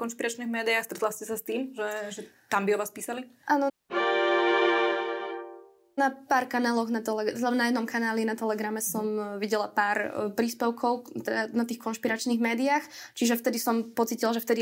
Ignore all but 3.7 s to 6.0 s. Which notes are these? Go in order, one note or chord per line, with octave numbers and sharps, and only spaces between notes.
F4 G4 A#4 D5 G5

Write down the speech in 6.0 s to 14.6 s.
na pár kanáloch, na, tele, na jednom kanáli na Telegrame som e, videla pár príspevkov teda na tých konšpiračných médiách, čiže vtedy som pocitila, že vtedy